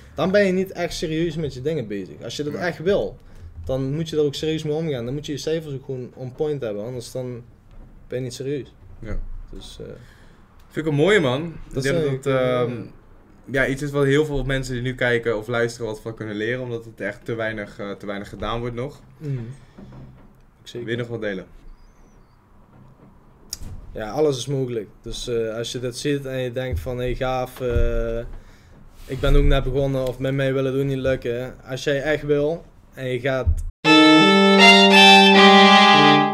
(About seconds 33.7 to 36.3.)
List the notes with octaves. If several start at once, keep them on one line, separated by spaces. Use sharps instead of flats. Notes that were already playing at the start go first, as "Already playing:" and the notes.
D#3 A4
G3
F5 A#5
G5 A5
G#3 G4
D3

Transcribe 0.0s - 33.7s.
dan ben je niet echt serieus met je dingen bezig. Als je dat Ja. echt wil, dan moet je er ook serieus mee omgaan. Dan moet je je cijfers ook gewoon on point hebben, anders dan ben je niet serieus. Ja. Dus, eh, Vind ik een mooie man. Dat ik denk dat ik, eh, ehm, ja, iets is wat heel veel mensen die nu kijken of luisteren wat van kunnen leren. Omdat het echt te weinig, eh, te weinig gedaan wordt nog. Mhm. Wil je nog wat delen? Ja, alles is mogelijk. Dus als je dit ziet en je denkt van, hé hey, gaaf, ik ben ook net begonnen of met mij willen doen niet lukken. Als jij echt wil en je gaat,